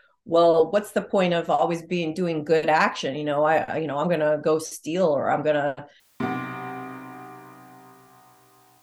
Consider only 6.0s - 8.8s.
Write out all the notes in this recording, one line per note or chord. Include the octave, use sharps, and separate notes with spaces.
B1 C3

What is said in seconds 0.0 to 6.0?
well what's the point of always being doing good action? You know i you know i'm gonna go steal or i'm gonna